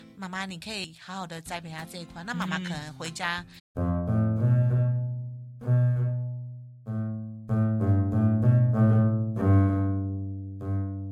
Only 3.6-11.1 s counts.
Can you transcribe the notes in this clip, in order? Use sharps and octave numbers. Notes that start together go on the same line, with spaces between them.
F2
A2
B2
B2
A2
A2
G2
A2
B2
A2
G2
G2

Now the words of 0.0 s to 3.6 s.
：“妈妈，你可以好好的栽培他这一块。”那妈妈可能回家